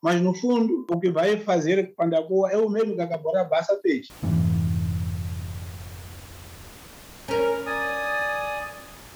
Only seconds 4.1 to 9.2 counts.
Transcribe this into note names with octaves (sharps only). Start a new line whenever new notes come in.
F1 G#2 E3
C#4 A#4 A#5
D5 G#5 D#6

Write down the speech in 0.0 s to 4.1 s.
Mas, no fundo, o que vai fazer Pandancua é o mesmo que a Caborabás fez.